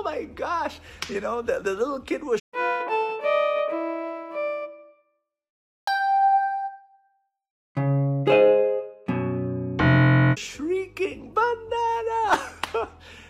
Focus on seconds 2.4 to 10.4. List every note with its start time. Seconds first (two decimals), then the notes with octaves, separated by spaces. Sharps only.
2.54 F4 B4
2.88 A4 A5
3.21 D5 D#5
3.70 E4
4.32 D5
5.87 G5
7.77 C#3
8.27 G#4 C5 D#5
9.08 F#2 B2
9.79 F1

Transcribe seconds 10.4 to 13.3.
shrieking banana!